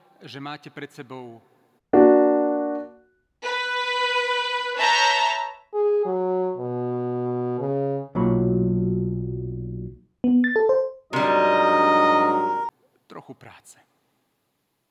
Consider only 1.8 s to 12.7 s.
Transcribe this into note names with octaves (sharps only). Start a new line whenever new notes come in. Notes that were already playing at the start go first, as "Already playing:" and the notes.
A#3 D4 F#4
B4
B4 C#5 E5 A5 A#5 G6
G#4
F#3
B2
C#3
B1 A#2 F#3 C#5 B5
B3
A6
A4
C5
G#2 C3 F#3 G3 D4 A#4 D#5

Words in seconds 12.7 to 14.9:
trochu práce.